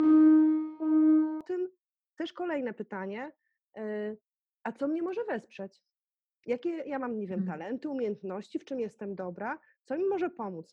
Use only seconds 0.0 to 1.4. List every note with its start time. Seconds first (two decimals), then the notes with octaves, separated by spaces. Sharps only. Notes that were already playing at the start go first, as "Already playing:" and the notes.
Already playing: D#4
0.81 D#4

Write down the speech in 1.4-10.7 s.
tym też kolejne pytanie, y, a co mnie może wesprzeć? Jakie ja mam, nie wiem, Mhm. talenty, umiejętności, w czym jestem dobra, co mi może pomóc,